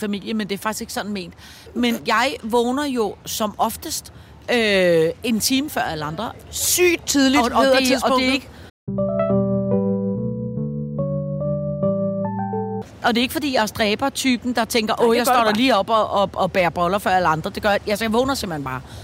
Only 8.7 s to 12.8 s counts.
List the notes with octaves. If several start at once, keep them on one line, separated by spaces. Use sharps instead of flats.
C#2 B2 G3
D5
E5
E5
E2 B2 G3 D5
A2 G3 B4
C#2 B2 F#3 A3
D2 D3 A3
E2 D3 G3 C#5
E2 D3 G3 D5
A2 E3 G3 D5
A2 G3 A5
G5
A4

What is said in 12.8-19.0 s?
og det er ikke, fordi jeg er stræber-typen, der tænker, åh, jeg står der lige op og, og, og bærer boller for alle andre. Det gør jeg. Altså, jeg vågner simpelthen bare.